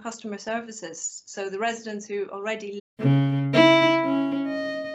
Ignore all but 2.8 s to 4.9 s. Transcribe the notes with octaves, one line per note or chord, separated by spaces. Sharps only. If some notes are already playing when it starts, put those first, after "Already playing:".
C#3
E4
C#4
D#5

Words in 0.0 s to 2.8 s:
customer services. So the residents who already